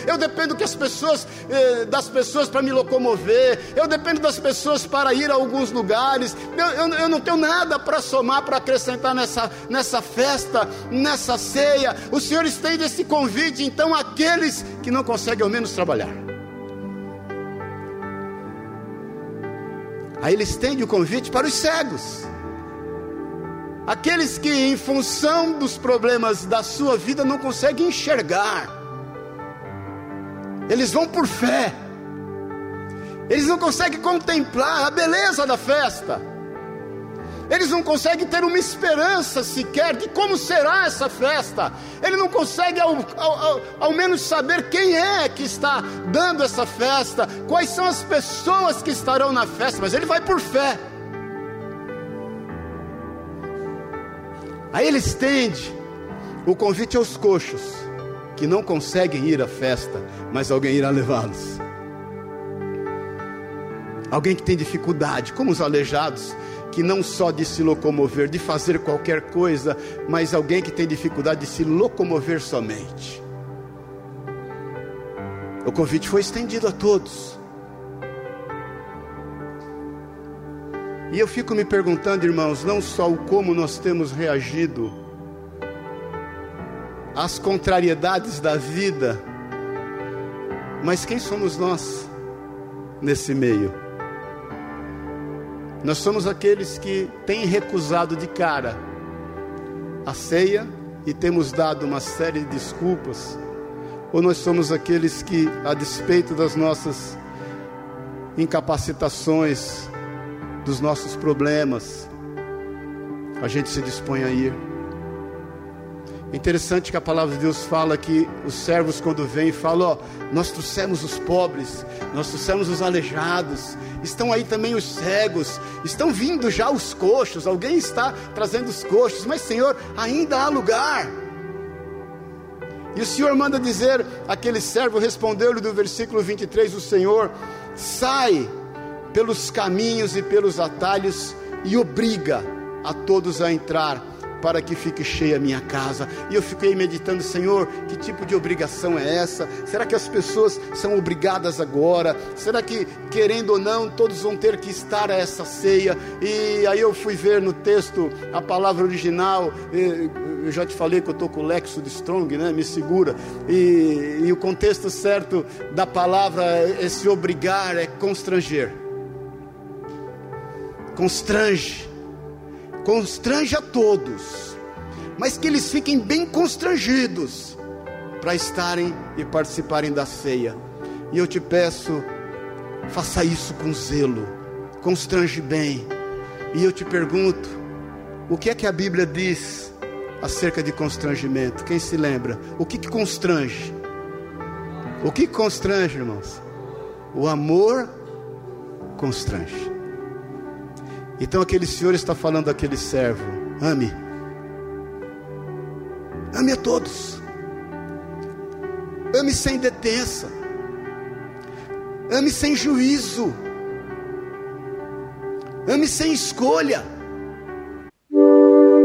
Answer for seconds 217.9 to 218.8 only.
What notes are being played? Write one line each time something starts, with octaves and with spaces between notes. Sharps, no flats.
D4 G4 B4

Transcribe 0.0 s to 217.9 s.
Eu dependo que as pessoas, eh, das pessoas para me locomover. Eu dependo das pessoas para ir a alguns lugares. Eu, eu, eu não tenho nada para somar, para acrescentar nessa, nessa festa, nessa ceia. O Senhor estende esse convite, então, aqueles que não conseguem ao menos trabalhar. Aí ele estende o convite para os cegos. Aqueles que, em função dos problemas da sua vida, não conseguem enxergar. Eles vão por fé. Eles não conseguem contemplar a beleza da festa. Eles não conseguem ter uma esperança sequer de como será essa festa. Ele não consegue, ao, ao, ao, menos, saber quem é que está dando essa festa, quais são as pessoas que estarão na festa, mas ele vai por fé. Aí ele estende o convite aos coxos, que não conseguem ir à festa, mas alguém irá levá-los. Alguém que tem dificuldade, como os aleijados, que não só de se locomover, de fazer qualquer coisa, mas alguém que tem dificuldade de se locomover somente. O convite foi estendido a todos. E eu fico me perguntando, irmãos, não só o como nós temos reagido às contrariedades da vida, mas quem somos nós nesse meio? Nós somos aqueles que têm recusado de cara a ceia e temos dado uma série de desculpas, ou nós somos aqueles que, a despeito das nossas incapacitações, dos nossos problemas, a gente se dispõe a ir. É interessante que a palavra de Deus fala que os servos, quando vêm, falam: Ó, nós trouxemos os pobres, nós trouxemos os aleijados, estão aí também os cegos, estão vindo já os coxos, alguém está trazendo os coxos, mas Senhor, ainda há lugar. E o Senhor manda dizer: aquele servo respondeu-lhe do versículo 23: O Senhor sai pelos caminhos e pelos atalhos e obriga a todos a entrar para que fique cheia a minha casa. E eu fiquei meditando, Senhor, que tipo de obrigação é essa? Será que as pessoas são obrigadas agora? Será que, querendo ou não, todos vão ter que estar a essa ceia? E aí eu fui ver no texto a palavra original. Eu já te falei que eu estou com o Lexo de Strong, né? Me segura. E, e o contexto certo da palavra, esse obrigar, é constranger. Constrange constrange a todos, mas que eles fiquem bem constrangidos para estarem e participarem da ceia. E eu te peço, faça isso com zelo, constrange bem. E eu te pergunto, o que é que a Bíblia diz acerca de constrangimento? Quem se lembra? O que, que constrange? O que constrange, irmãos? O amor constrange. Então aquele senhor está falando àquele servo: ame, ame a todos, ame sem detença, ame sem juízo, ame sem escolha,